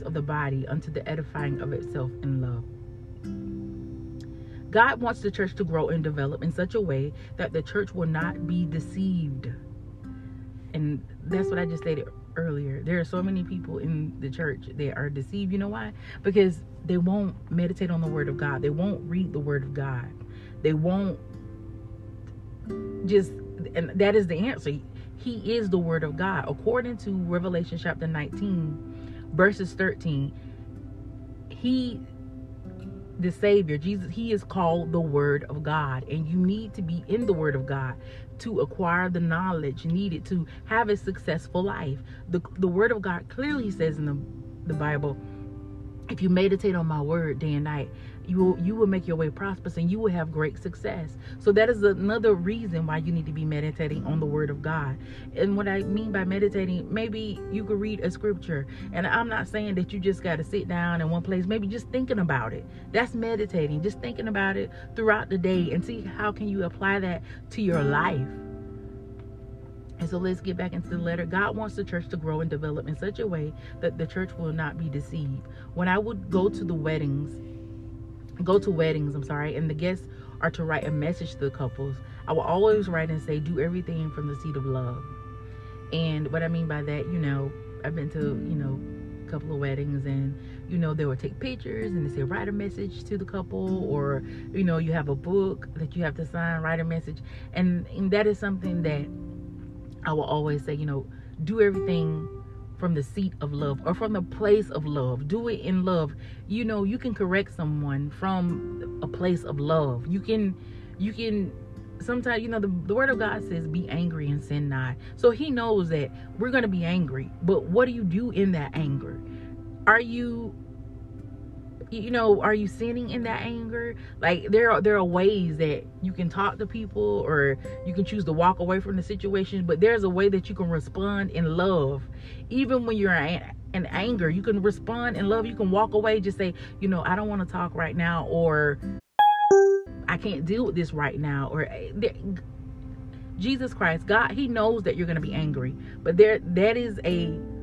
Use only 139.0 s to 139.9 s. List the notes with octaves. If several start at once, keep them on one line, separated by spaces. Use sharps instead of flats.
G#5
G4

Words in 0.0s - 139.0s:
of the body unto the edifying of itself in love. God wants the church to grow and develop in such a way that the church will not be deceived. And that's what I just stated earlier. There are so many people in the church that are deceived. You know why? Because they won't meditate on the word of God. They won't read the word of God. They won't just and that is the answer. He is the word of God. According to Revelation chapter 19, verses 13, he the Savior, Jesus, He is called the Word of God. And you need to be in the Word of God to acquire the knowledge needed to have a successful life. The, the Word of God clearly says in the, the Bible, if you meditate on my word day and night, you will you will make your way prosperous and you will have great success. So that is another reason why you need to be meditating on the word of god. And what i mean by meditating maybe you could read a scripture. And i'm not saying that you just got to sit down in one place maybe just thinking about it. That's meditating just thinking about it throughout the day and see how can you apply that to your life and so let's get back into the letter. God wants the church to grow and develop in such a way that the church will not be deceived. When I would go to the weddings, go to weddings, I'm sorry, and the guests are to write a message to the couples, I will always write and say, do everything from the seat of love. And what I mean by that, you know, I've been to, you know, a couple of weddings and you know they will take pictures and they say write a message to the couple or you know you have a book that you have to sign write a message and, and that is something that I will always say, you know, do everything from the seat of love or from the place of love. Do it in love. You know, you can correct someone from a place of love. You can, you can. Sometimes, you know, the, the word of God says, be angry and sin not. So he knows that we're going to be angry. But what do you do in that anger? Are you you know are you sinning in that anger? Like there are there are ways that you can talk to people or you can choose to walk away from the situation but there's a way that you can respond in love. Even when you're in anger you can respond in love. You can walk away just say you know i don't want to talk right now or